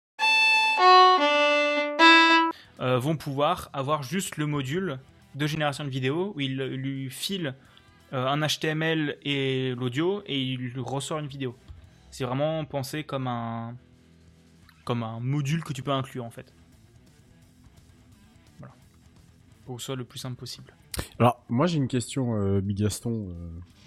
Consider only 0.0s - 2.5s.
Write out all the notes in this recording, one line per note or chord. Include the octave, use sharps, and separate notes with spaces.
A5
F#4
D4
E4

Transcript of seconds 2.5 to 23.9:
euh, vont pouvoir avoir juste le module de génération de vidéos où il lui file euh, un HTML et l'audio et il lui ressort une vidéo. C'est vraiment pensé comme un module que tu peux inclure en fait. Voilà. Pour que ce soit le plus simple possible. Alors, moi j'ai une question, euh, Big Gaston, euh,